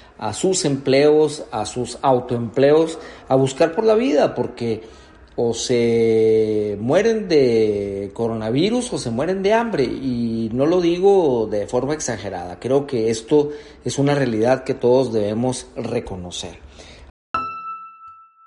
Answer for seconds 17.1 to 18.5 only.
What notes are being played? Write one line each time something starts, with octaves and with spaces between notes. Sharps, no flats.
E6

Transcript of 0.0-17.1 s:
a sus empleos, a sus autoempleos, a buscar por la vida, porque o se mueren de coronavirus o se mueren de hambre. Y no lo digo de forma exagerada, creo que esto es una realidad que todos debemos reconocer.